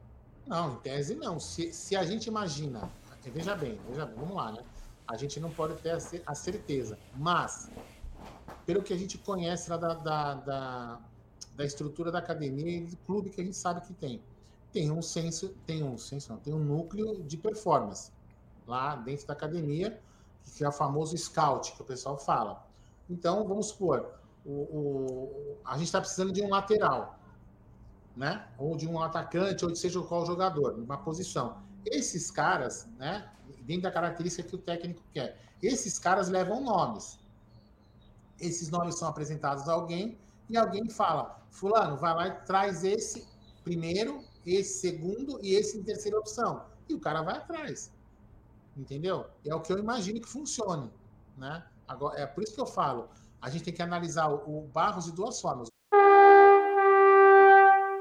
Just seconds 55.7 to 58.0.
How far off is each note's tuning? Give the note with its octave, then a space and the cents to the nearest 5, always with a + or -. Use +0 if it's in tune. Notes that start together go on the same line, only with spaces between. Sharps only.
G4 +25
G4 -5